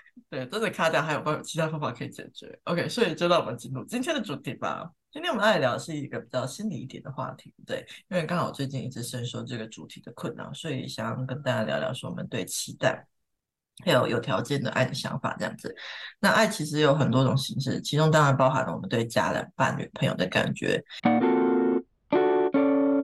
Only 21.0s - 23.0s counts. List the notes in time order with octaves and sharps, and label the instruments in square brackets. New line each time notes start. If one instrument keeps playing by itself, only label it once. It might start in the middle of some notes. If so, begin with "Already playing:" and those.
[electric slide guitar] A#2 A#3 D#4 D5 F#5
A#3 C4 F4 F#4 A4
D4 F4 F#4 A4
C#4 A4 D5